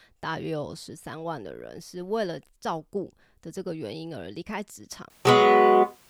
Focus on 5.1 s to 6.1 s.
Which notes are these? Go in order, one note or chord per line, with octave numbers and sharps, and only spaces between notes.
F#3 G#3 B3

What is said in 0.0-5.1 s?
大约有十三万的人是为了照顾的这个原因而离开职场。